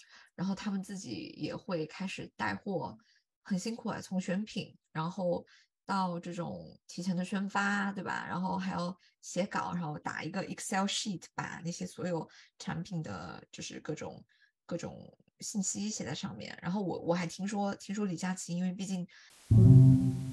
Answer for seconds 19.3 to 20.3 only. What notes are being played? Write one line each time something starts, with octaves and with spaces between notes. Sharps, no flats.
A2
F#3
C3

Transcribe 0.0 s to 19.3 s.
然后他们自己也会开始带货，很辛苦啊，从选品，然后到这种提前的宣发，对吧？然后还要写稿，然后打一个 Excel sheet，把那些所有 产品的就是各种各种信息写在上面。然后我我还听说，听说李佳琦，因为毕竟